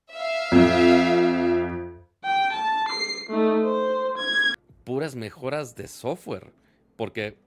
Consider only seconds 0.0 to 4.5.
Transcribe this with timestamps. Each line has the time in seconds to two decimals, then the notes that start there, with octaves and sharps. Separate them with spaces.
0.12 E5 F5
0.52 F2
2.24 G5
2.53 A5
2.88 C7
3.29 A3 D#4
3.64 C5
4.18 G#6